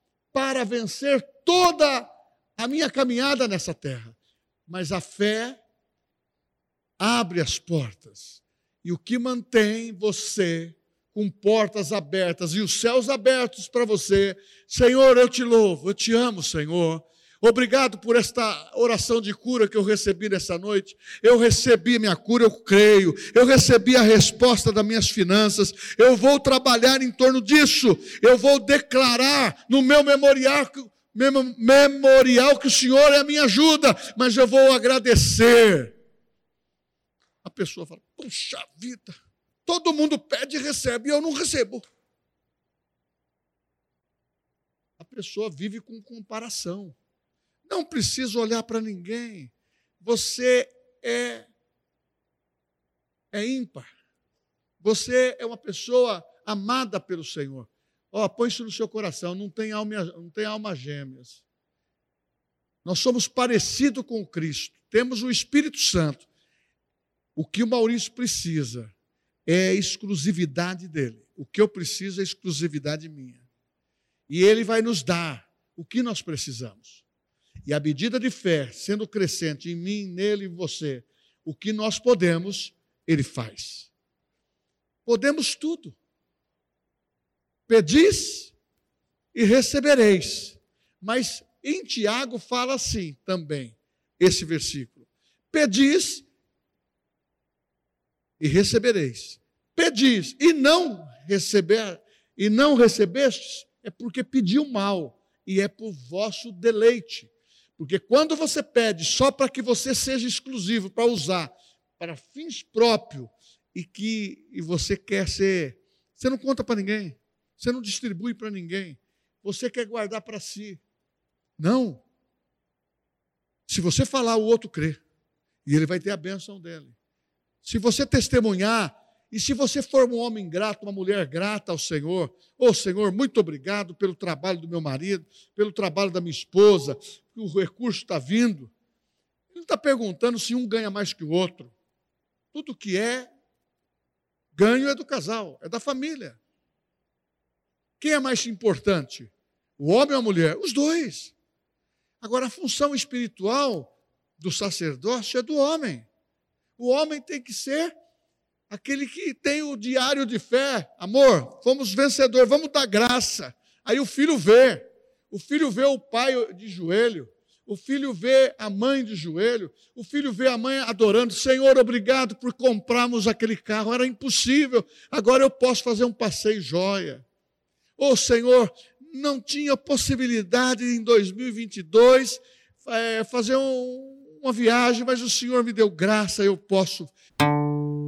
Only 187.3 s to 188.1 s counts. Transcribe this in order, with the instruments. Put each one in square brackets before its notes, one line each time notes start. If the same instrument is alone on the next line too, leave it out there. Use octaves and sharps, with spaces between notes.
[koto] D3